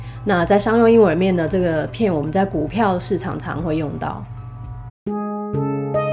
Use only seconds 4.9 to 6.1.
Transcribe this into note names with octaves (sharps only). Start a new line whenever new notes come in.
G#3 G#4
C#3 A4
D#5